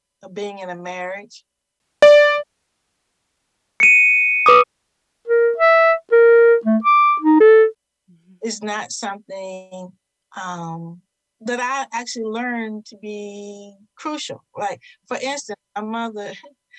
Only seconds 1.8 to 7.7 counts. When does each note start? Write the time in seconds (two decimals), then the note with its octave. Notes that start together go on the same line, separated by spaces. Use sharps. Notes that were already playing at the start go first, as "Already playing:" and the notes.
2.02 D5
3.80 C#7 D#7
4.46 B4 D6 D#6
5.28 A#4
5.57 E5
6.12 A#4
6.65 A3
6.84 D6
7.21 D#4
7.40 A4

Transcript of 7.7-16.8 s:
mm-hmm. is not something um, that I actually learned to be crucial. Like, for instance, my mother,